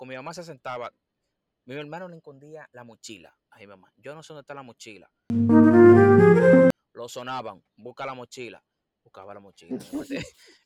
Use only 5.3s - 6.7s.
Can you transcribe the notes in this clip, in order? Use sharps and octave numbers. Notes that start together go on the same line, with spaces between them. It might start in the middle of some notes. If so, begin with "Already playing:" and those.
Already playing: G#2 A#3
A#3 D#4
D#4
F4
G#2
G4
F3 G#4
A#4
C5
C4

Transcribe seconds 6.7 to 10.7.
Lo sonaban, busca la mochila. Buscaba la mochila.